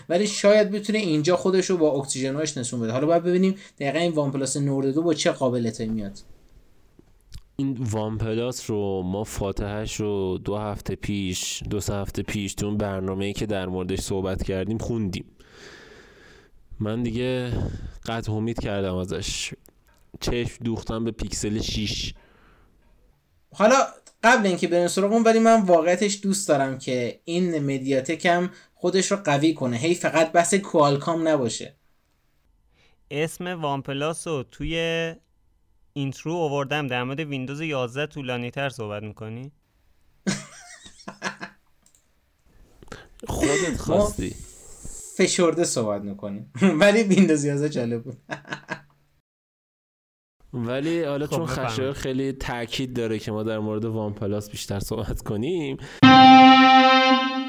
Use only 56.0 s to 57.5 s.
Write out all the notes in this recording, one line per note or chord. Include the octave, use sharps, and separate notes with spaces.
C4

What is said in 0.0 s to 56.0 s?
ولی شاید بتونه اینجا خودش رو با OxygenOS نشون بده. حالا باید ببینیم دقیقا این OnePlus Nord دو با چه قابلیتی میاد. این OnePlus رو ما فاتحش رو دو هفته پیش دو سه هفته پیش تو اون برنامه ای که در موردش صحبت کردیم خوندیم. من دیگه قطع امید کردم ازش. چشم دوختم به پیکسل 6 حالا قبل اینکه بریم سراغ اون ولی من واقعیتش دوست دارم که این مدیاتکم خودش رو قوی کنه. هی فقط بحث Qualcomm نباشه. اسم OnePlus رو توی intro آوردم در مورد ویندوز 11 طولانی تر صحبت می‌کنی؟ خودت خواستی. فشرده صحبت می‌کنیم. ولی ویندوز 11 جالب بود. ولی حالا چون خشایار خیلی تاکید داره که ما در مورد OnePlus بیشتر صحبت کنیم